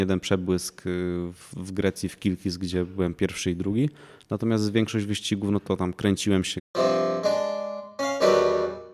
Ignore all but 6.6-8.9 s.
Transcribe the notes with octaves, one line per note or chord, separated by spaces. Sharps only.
G2 C3 F3
G#3 D4
C#4 F5
E2 D#3 F#3 G3 D4 B4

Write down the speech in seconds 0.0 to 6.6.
jeden przebłysk y, w, Grecji, w Kilkis, gdzie byłem pierwszy i drugi. Natomiast większość wyścigów, no to tam kręciłem się